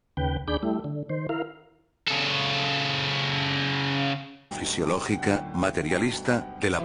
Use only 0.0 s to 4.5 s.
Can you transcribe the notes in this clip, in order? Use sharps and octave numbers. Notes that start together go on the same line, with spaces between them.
D#2 C#3 B4 G5
D#2 D4 G#4 D5 B5 G6
G3 A3 E4
D3
D#3 C5
E4 A#4 F5
C#3 A4